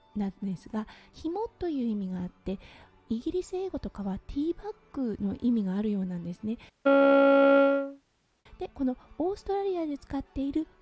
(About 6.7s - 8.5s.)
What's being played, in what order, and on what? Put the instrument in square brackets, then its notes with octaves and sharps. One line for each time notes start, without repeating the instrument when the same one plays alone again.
[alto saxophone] C#4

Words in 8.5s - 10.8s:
で、このオーストラリアで使っている